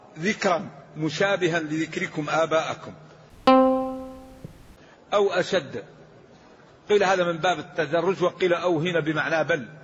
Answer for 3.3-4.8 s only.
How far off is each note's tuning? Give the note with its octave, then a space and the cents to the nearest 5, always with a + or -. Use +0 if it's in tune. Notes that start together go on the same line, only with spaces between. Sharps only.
C4 -5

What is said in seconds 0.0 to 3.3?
ذكرا مشابها لذكركم آباءكم